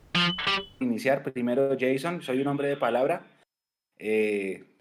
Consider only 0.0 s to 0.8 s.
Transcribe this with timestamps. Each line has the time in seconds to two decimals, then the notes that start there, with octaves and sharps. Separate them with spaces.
0.15 F3
0.47 G3